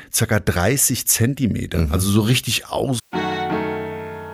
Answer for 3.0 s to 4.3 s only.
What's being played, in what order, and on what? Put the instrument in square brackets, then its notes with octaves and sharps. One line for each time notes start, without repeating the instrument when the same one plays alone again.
[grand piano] F#2 D#3 A3 [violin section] F#4
[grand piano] F#2 D#3 A3